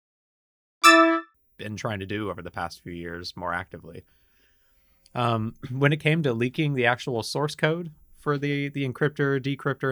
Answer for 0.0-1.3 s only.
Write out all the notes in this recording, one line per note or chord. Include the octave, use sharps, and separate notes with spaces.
E4 D6 E6 A6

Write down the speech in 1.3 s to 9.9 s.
been trying to do over the past few years more actively. Um, when it came to leaking the actual source code for the the encryptor, decryptor,